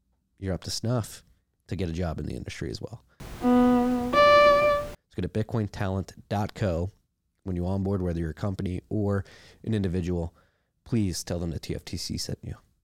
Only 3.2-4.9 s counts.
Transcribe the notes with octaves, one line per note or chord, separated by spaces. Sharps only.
B3
D5